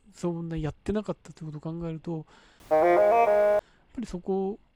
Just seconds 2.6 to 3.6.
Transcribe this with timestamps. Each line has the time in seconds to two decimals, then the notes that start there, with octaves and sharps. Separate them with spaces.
2.71 D#3
2.83 F3
2.97 G#3
3.12 A#3
3.26 G#3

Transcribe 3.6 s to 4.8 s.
ぱりそこ